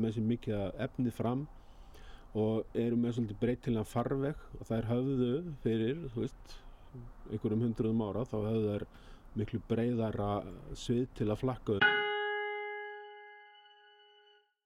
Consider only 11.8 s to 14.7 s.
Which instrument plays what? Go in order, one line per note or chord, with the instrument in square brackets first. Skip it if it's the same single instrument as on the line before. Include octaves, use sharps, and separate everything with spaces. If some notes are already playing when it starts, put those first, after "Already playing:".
[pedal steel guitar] G#4 F#6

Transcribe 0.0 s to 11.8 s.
með sér mikið efnið fram og eru með svolítið breytilega farveg og það er höfðu fyrir, þú veist einhverjum hundruðum ára, þá höfðu þær miklu breyðara svið til að flakka